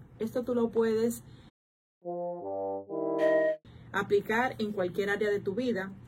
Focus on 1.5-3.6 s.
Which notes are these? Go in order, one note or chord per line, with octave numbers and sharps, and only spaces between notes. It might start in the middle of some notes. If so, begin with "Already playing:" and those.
F3
G2
D#3 G3 E4
D#5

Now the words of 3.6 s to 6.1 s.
aplicar en cualquier área de tu vida